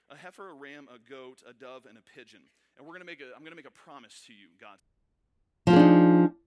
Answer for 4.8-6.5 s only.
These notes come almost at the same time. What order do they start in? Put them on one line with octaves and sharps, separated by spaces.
F3 F4 G#4 D4 D#4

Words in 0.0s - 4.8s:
A heifer, a ram, a goat, a dove, and a pigeon. And we're going to make a, I'm going to make a promise to you, God